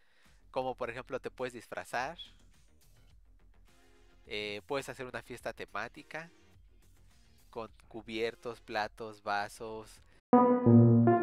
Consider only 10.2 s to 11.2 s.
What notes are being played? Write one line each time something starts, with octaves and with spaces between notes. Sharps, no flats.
B3
A#2
F4